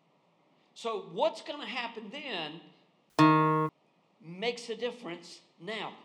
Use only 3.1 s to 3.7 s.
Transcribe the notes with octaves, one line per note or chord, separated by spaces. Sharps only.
D#3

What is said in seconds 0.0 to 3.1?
So, what's going to happen then